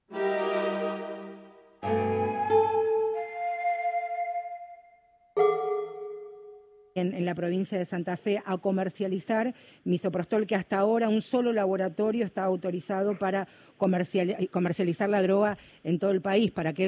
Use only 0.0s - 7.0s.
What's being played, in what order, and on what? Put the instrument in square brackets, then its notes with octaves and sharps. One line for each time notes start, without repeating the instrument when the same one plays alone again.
[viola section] G3 E4 F#4 G4 A#4 D#5
[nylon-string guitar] G2 B2 A3 [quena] G#5
[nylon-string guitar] A4
[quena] F5
[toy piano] G#4 A4 F#5 D6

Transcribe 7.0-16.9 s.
en, la provincia de Santa Fe a comercializar misoprostol, que hasta ahora un solo laboratorio está autorizado para comercializar la droga en todo el país, para que